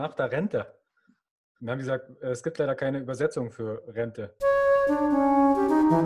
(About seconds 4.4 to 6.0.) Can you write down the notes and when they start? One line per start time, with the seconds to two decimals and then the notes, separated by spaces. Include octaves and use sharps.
4.41 C#5
4.88 D4
5.11 C#4
5.56 G4
5.69 D#4
5.90 E3